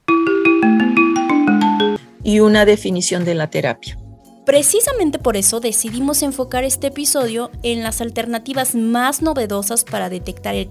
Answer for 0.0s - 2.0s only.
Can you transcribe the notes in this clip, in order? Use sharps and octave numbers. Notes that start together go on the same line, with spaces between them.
E4
G4
E4
A3
B3
E4
G5
D4
G#3
A5
G#4